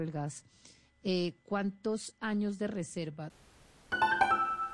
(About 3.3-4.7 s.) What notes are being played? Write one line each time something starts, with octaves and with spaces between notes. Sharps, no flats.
F#6
A5
G6
G5
E6